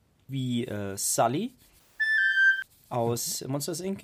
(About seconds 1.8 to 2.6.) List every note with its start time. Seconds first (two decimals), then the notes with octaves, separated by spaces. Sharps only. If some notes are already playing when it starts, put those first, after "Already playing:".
1.99 A6
2.18 G6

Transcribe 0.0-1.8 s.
wie äh, Sully